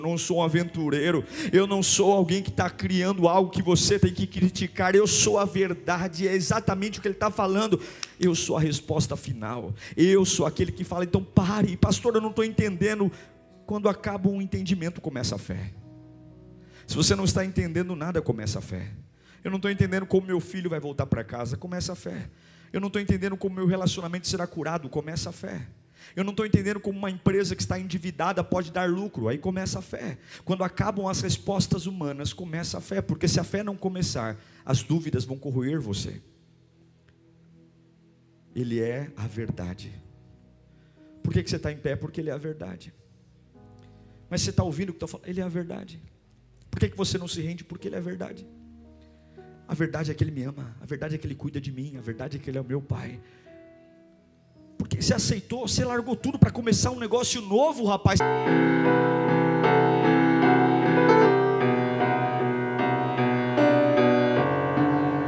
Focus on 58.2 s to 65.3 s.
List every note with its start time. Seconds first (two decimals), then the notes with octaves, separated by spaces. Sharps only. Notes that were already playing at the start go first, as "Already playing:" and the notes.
Already playing: C2 A4
58.46 C3 E3
58.85 C2 B4
59.24 C3 E3
59.64 C2 A4
60.03 C3 E3
60.42 C2 F#4
60.82 C3 E3
60.96 B4
61.09 A4
61.21 C2 G4
61.60 B2
62.00 C2 F#4
62.40 B2
62.79 C2
63.17 B2
63.57 C2 D4
63.97 B2
64.36 F#1
64.77 D3